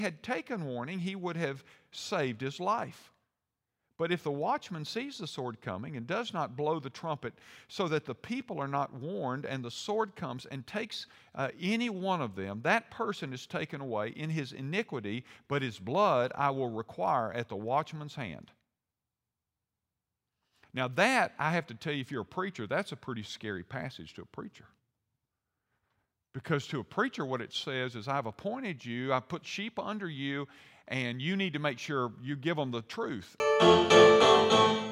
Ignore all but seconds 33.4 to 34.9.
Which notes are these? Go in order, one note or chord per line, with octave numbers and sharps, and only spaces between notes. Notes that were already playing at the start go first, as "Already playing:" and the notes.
Already playing: A4 D5
F2 F3 A3
A2 F3 C4 A4 D5
G2 D3 A3 C4
A2 A3 C4